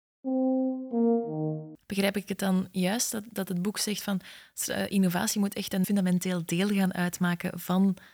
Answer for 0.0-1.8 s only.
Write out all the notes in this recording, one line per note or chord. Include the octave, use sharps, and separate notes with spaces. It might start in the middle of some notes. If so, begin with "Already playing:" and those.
C4
A#3
D#3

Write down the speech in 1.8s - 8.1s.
Begrijp ik het dan juist dat, dat het boek zegt van uh, innovatie moet echt een fundamenteel deel gaan uitmaken van